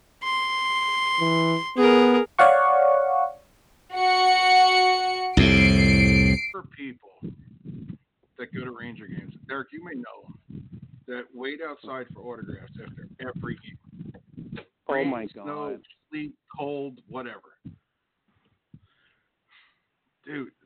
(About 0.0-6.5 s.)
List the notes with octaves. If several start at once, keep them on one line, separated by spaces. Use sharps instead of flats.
C6
E3
B3 G#4 A#4
C#5 D5 F5 F#5 C#6
F#4 C#7
C2 F2 A2 C7 D7